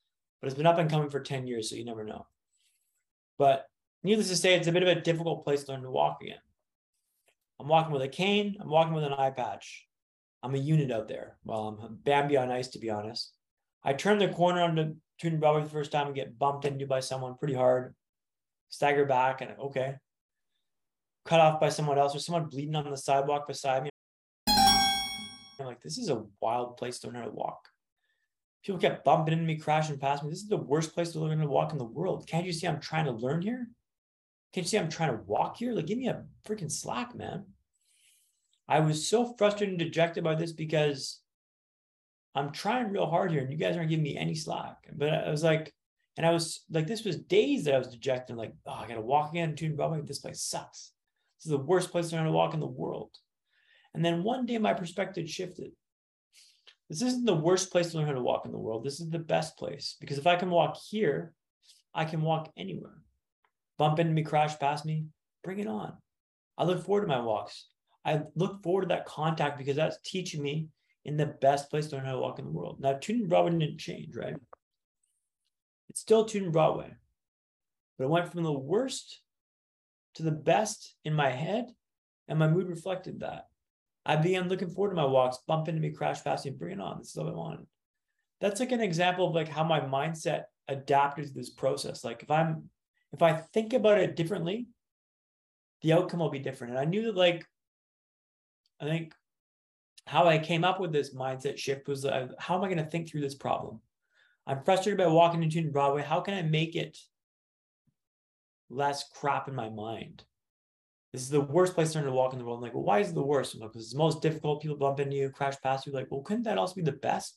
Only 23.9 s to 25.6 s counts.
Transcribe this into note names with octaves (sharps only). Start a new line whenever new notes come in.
G#5
G5
C#6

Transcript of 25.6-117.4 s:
I'm like, this is a wild place to learn how to walk. People kept bumping into me, crashing past me. This is the worst place to learn to walk in the world. Can't you see I'm trying to learn here? Can't you see I'm trying to walk here? Like, give me a freaking slack, man. I was so frustrated and dejected by this because I'm trying real hard here and you guys aren't giving me any slack. But I was like, and I was like, this was days that I was dejected, like, oh, I gotta walk again to Broadway. This place sucks. This is the worst place to learn how to walk in the world. And then one day my perspective shifted. This isn't the worst place to learn how to walk in the world. This is the best place because if I can walk here, I can walk anywhere. Bump into me, crash past me, bring it on. I look forward to my walks. I look forward to that contact because that's teaching me in the best place to learn how to walk in the world. Now, Tooting Broadway didn't change, right? It's still Tooting Broadway, but it went from the worst to the best in my head, and my mood reflected that. I began looking forward to my walks, bump into me, crash past me, bring it on. This is what I wanted. That's like an example of like how my mindset adapted to this process. Like if I'm if I think about it differently, the outcome will be different. And I knew that like I think how I came up with this mindset shift was uh, how am I going to think through this problem? I'm frustrated by walking into Broadway. How can I make it less crap in my mind? This is the worst place to learn to walk in the world. I'm like, well, why is it the worst? Because it's the most difficult. People bump into you, crash past you. Like, well, couldn't that also be the best?